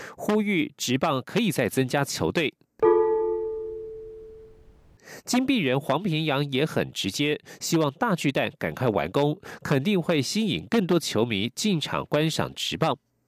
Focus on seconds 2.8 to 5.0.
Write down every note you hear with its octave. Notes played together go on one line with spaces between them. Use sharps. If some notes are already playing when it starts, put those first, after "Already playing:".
D#4 F4 G#4 A4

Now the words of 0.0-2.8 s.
呼吁职棒可以再增加球队。